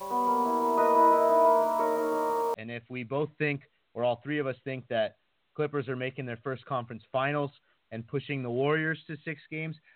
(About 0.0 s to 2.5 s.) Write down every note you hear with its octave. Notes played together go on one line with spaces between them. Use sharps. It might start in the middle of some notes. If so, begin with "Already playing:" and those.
Already playing: G3 C#5
B3
A#3
E4
A#3
A#3 B4 D#5
E4
E4
D#4
A#3
A#3
D#4 A#4 C#5
D#4
A#3
D#4